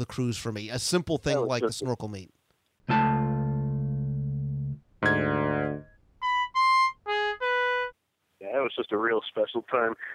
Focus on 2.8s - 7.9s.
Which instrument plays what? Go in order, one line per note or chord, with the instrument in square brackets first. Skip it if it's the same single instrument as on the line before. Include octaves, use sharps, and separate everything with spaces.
[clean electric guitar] C#2 A3 F4 A5
[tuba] D2 [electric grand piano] G#2 G#6
[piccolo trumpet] B5
C6
G#4
B4